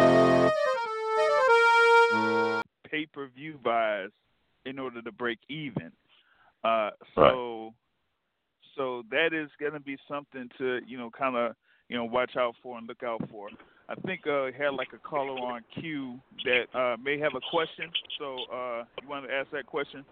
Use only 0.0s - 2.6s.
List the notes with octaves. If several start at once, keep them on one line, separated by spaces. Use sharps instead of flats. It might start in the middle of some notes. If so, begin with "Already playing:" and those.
Already playing: F2 C3 F3 A3 D#5
D5
C5
A#4
A4
D#5
D5
C5
A#4
A2 A3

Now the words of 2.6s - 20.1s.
pay-per-view buys in order to break even. Uh, so, so that is going to be something to you know kind of you know watch out for and look out for. I think uh, had like a caller on queue that uh, may have a question. So uh, you want to ask that question?